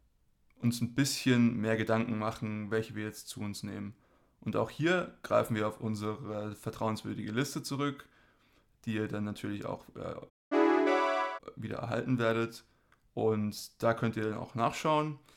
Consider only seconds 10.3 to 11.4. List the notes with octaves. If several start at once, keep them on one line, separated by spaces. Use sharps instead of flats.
D4 E4 F#4 G#4
C#5 E5 F#5 B5 D6